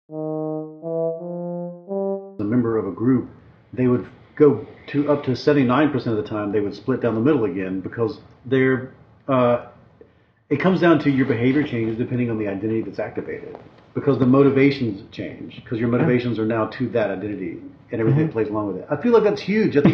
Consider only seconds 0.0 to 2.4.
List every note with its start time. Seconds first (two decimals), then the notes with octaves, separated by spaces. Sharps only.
0.12 D#3
0.83 E3
1.19 F3
1.89 G3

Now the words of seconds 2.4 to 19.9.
a member of a group, they would go to up to seventy nine percent of the time they would split down the middle again because they're uh, it comes down to your behavior changes depending on the identity that's activated because the motivations change because your motivations are now to that identity and everything Mm-hmm. plays along with it. I feel like that's huge. I think